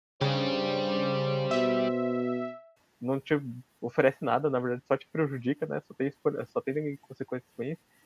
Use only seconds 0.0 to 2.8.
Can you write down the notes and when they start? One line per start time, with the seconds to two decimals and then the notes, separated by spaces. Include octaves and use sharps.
0.21 G2 C#3 G3 G4 C5
1.51 B2 E5